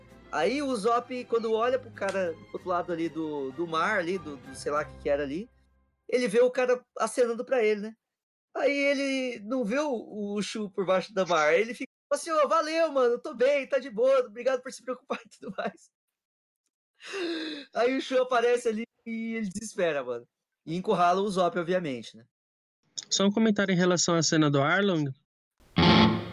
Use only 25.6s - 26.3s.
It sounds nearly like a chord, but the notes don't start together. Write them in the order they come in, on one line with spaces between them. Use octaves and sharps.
E2 F3 A2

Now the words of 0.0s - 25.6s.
Aí o Zop, quando olha pro cara do outro lado ali do, do mar, ali, do, do sei lá o que, que era ali, ele vê o cara acenando pra ele, né? Aí ele não vê o, o Shu por baixo da mar. Ele fica assim, ó, valeu, mano, tô bem, tá de boa, obrigado por se preocupar e tudo mais. Aí o Shu aparece ali e ele desespera, mano. E encurrala o Zop, obviamente, né? Só um comentário em relação à cena do Arlong.